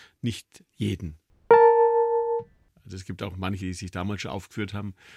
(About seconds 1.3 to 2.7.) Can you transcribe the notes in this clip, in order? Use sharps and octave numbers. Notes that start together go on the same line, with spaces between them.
A#4 A5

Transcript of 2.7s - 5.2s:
Also es gibt auch manche, die sich damals schon aufgeführt haben.